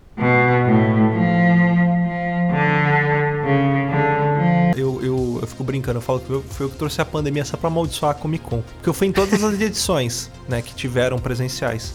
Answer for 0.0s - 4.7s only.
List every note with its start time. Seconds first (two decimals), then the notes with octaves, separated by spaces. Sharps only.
0.19 B2
0.65 A2
1.12 F3
2.04 F3
2.50 D3
3.43 C#3
3.89 D3
4.36 F3